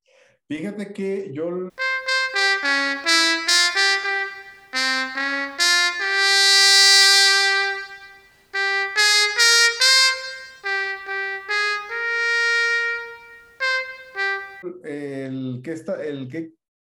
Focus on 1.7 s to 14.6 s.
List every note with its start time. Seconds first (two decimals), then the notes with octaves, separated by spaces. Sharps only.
1.79 C5
2.07 C5
2.35 G4
2.63 C#4
3.06 E4
3.48 F4
3.75 G4
4.04 G4
4.74 C4
5.16 C#4
5.59 F4
6.01 G4
8.54 G4
8.96 G#4
9.38 A#4
9.80 C5
10.65 G4
11.07 G4
11.49 G#4
11.91 A#4
13.61 C5
14.17 G4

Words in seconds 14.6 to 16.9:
el que está, el que